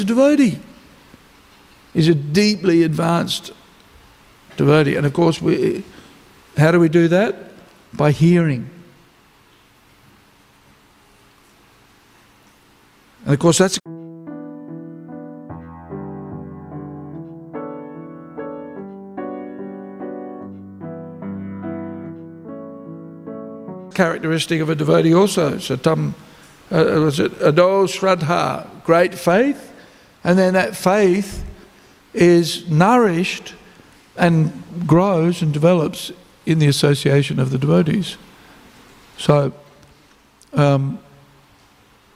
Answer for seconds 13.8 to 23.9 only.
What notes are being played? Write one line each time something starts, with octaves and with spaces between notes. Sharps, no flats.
E3
B3 D4
E3
B3 D4
E2
D3 G3
E2
D3 G3
E3
B3 D4 A4 C#5
E3
B3 D4 A4 C#5
G3
B3 D4 F#4 C#5
G3
B3 D4 F#4 C#5
G2
E3 B3 E4
G2
E3 B3 E4
E3
A3 C#4
E3
A3 C#4
F#3